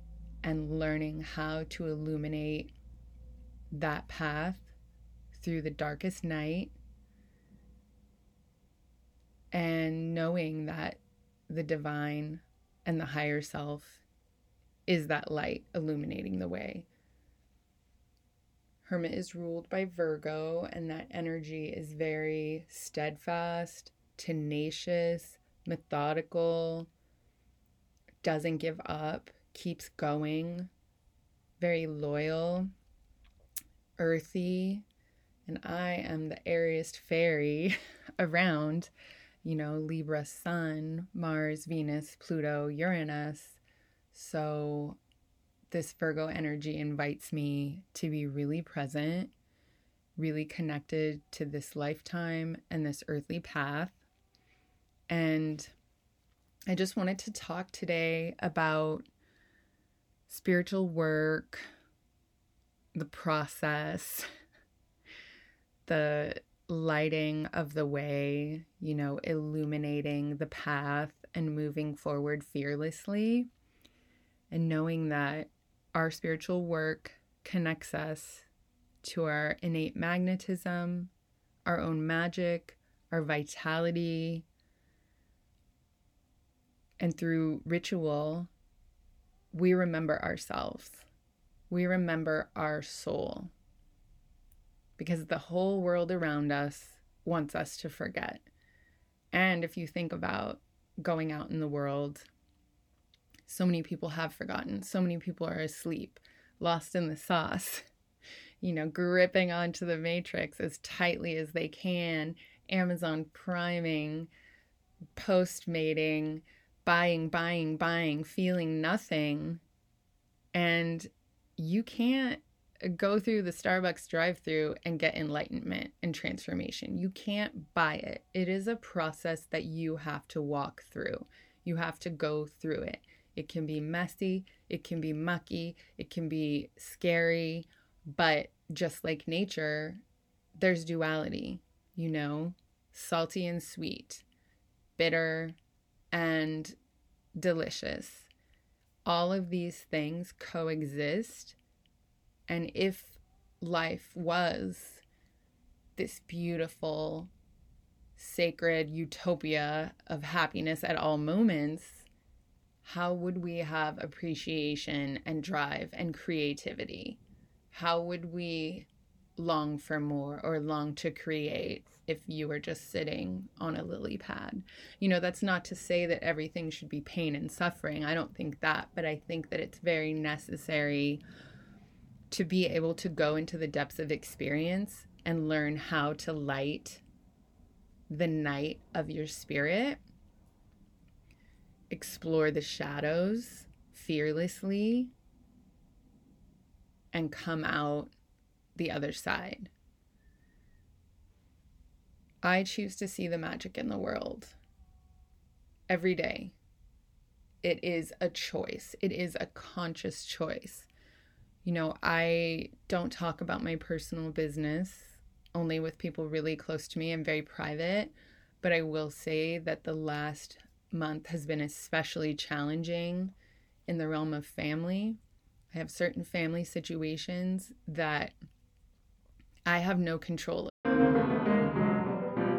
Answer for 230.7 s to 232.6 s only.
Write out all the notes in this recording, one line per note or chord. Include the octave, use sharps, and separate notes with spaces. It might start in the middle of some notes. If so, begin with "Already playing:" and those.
D#2 A#3 C4
C#3 A#3 C4
E1 A3 B3
E1 A3 B3
D#2 G#3 A#3
C#3
E1 F#3 G#3
E1
G3
B3
B2 F3 G3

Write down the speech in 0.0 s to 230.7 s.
and learning how to illuminate that path through the darkest night and knowing that the divine and the higher self is that light illuminating the way. Hermit is ruled by Virgo, and that energy is very steadfast, tenacious, methodical, doesn't give up, keeps going, very loyal, earthy. And I am the airiest fairy around, you know, Libra Sun, Mars, Venus, Pluto, Uranus so, this Virgo energy invites me to be really present, really connected to this lifetime and this earthly path. And I just wanted to talk today about spiritual work, the process, the lighting of the way, you know, illuminating the path and moving forward fearlessly and knowing that our spiritual work connects us to our innate magnetism, our own magic, our vitality. And through ritual, we remember ourselves. We remember our soul. Because the whole world around us wants us to forget. And if you think about going out in the world, so many people have forgotten. So many people are asleep, lost in the sauce, you know, gripping onto the matrix as tightly as they can, Amazon priming, post mating, buying, buying, buying, feeling nothing. And you can't go through the Starbucks drive through and get enlightenment and transformation. You can't buy it. It is a process that you have to walk through. You have to go through it. It can be messy, it can be mucky, it can be scary, but just like nature, there's duality, you know, salty and sweet, bitter and delicious. All of these things coexist and if life was this beautiful, sacred utopia of happiness at all moments, how would we have appreciation and drive and creativity? How would we long for more or long to create if you were just sitting on a lily pad. You know, that's not to say that everything should be pain and suffering. I don't think that, but I think that it's very necessary to be able to go into the depths of experience and learn how to light the night of your spirit, explore the shadows fearlessly, and come out the other side. I choose to see the magic in the world every day. It is a choice, it is a conscious choice. You know, I don't talk about my personal business only with people really close to me. I'm very private, but I will say that the last month has been especially challenging in the realm of family. I have certain family situations that I have no control